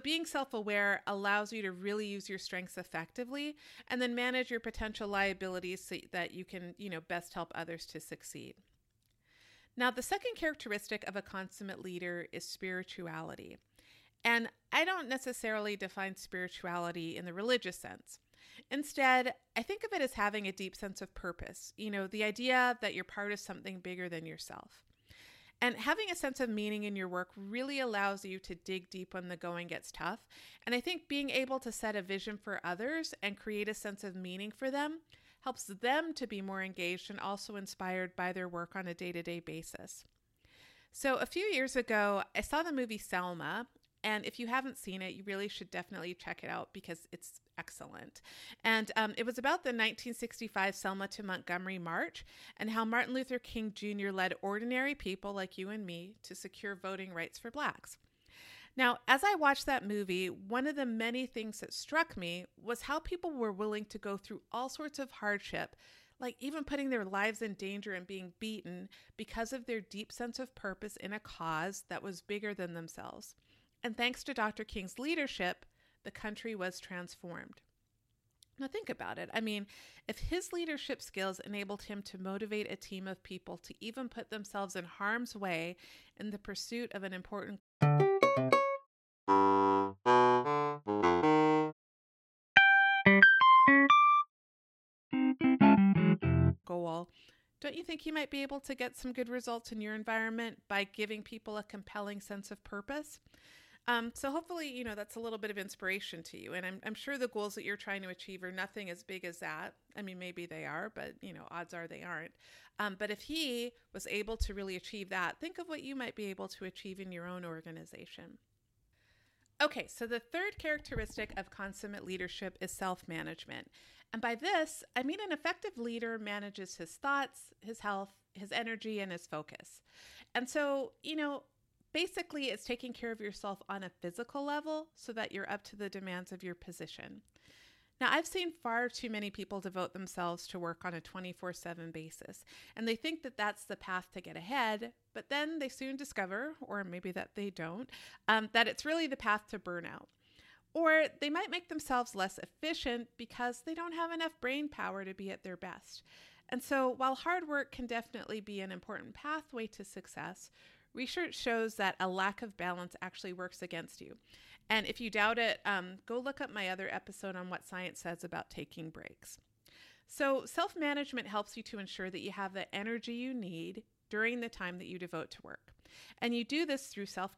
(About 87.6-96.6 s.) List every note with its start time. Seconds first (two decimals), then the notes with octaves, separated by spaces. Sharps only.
87.82 D3
88.00 G4
88.23 C#5
88.37 C3
88.53 C#5
89.28 G2
90.06 B2
90.45 D3
90.87 G#2
91.02 F2
91.23 D#3
92.57 G5
93.06 G3
93.22 G6
93.41 C6
93.68 C#4
93.90 D6
95.13 C4 D#4
95.41 C4 E4
95.61 G#3 C#4 F4 E5 A5
95.77 G3
95.95 E3 F#3 G#3
96.22 F2 C3 E4 G4